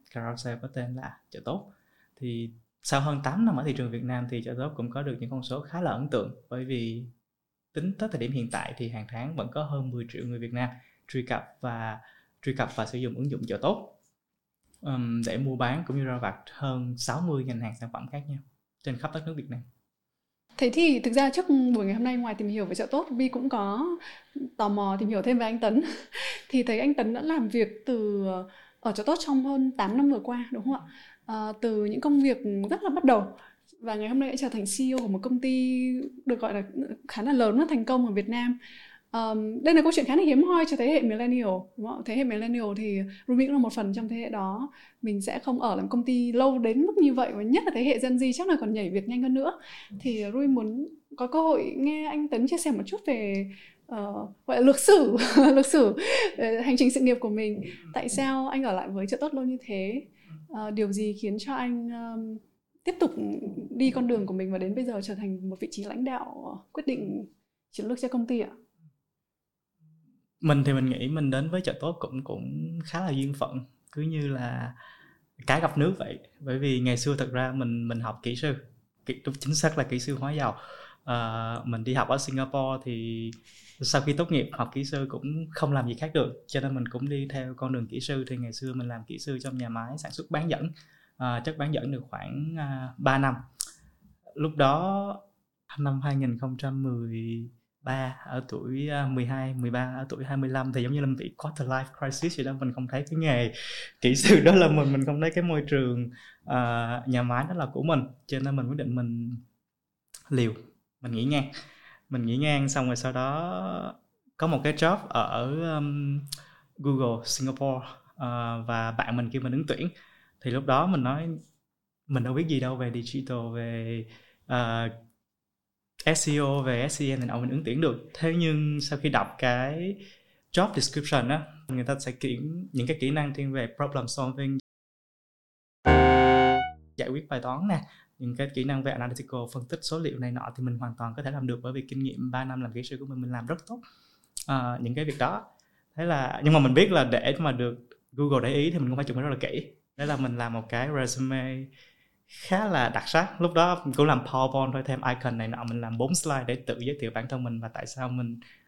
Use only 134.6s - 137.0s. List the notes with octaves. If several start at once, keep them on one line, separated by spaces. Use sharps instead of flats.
D#2 C3 F#5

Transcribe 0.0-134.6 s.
Carousel có tên là chợ tốt thì sau hơn 8 năm ở thị trường Việt Nam thì chợ tốt cũng có được những con số khá là ấn tượng bởi vì tính tới thời điểm hiện tại thì hàng tháng vẫn có hơn 10 triệu người Việt Nam truy cập và truy cập và sử dụng ứng dụng chợ tốt um, để mua bán cũng như ra vặt hơn 60 ngành hàng sản phẩm khác nhau trên khắp đất nước Việt Nam. Thế thì thực ra trước buổi ngày hôm nay ngoài tìm hiểu về chợ tốt, Vi cũng có tò mò tìm hiểu thêm về anh Tấn. thì thấy anh Tấn đã làm việc từ ờ, ở chợ tốt trong hơn 8 năm vừa qua đúng không ạ? Ờ, từ những công việc rất là bắt đầu. Và ngày hôm nay đã trở thành CEO của một công ty được gọi là khá là lớn và thành công ở Việt Nam. Um, đây là câu chuyện khá là hiếm hoi cho thế hệ millennial. Vâng Đúng không? thế hệ millennial thì Ruby cũng là một phần trong thế hệ đó. Mình sẽ không ở làm công ty lâu đến mức như vậy và nhất là thế hệ Gen Z chắc là còn nhảy việc nhanh hơn nữa. Thì Ruby muốn có cơ hội nghe anh Tấn chia sẻ một chút về uh, gọi là lược sử lược sử uh, hành trình sự nghiệp của mình. Tại sao anh ở lại với chợ tốt lâu như thế? Uh, điều gì khiến cho anh um, tiếp tục đi con đường của mình và đến bây giờ trở thành một vị trí lãnh đạo ờ, quyết định chiến lược cho công ty ạ? Mình thì mình nghĩ mình đến với chợ tốt cũng cũng khá là duyên phận cứ như là cá gặp nước vậy. Bởi vì ngày xưa thật ra mình mình học kỹ sư kỹ, chính xác là kỹ sư hóa dầu à, mình đi học ở Singapore thì sau khi tốt nghiệp học kỹ sư cũng không làm gì khác được. Cho nên mình cũng đi theo con đường kỹ sư. Thì ngày xưa mình làm kỹ sư trong nhà máy sản xuất bán dẫn. À, chất bán dẫn được khoảng à, 3 năm. Lúc đó năm 2013 ở tuổi à, 12, 13 ở tuổi 25 thì giống như là mình bị quarter life crisis vậy đó. Mình không thấy cái nghề kỹ sư đó là mình. Mình không thấy cái môi trường uh, nhà máy đó là của mình. Cho nên mình quyết định mình liều mình nghỉ ngang. Mình nghỉ ngang xong rồi sau đó có một cái job ở um, Google Singapore uh, và bạn mình kêu mình ứng tuyển. Thì lúc đó mình nói mình đâu biết gì đâu về digital về ờ, uh, SEO về SEM thì ông mình ứng tuyển được. Thế nhưng sau khi đọc cái job description á người ta sẽ kiểm những cái kỹ năng thiên về problem solving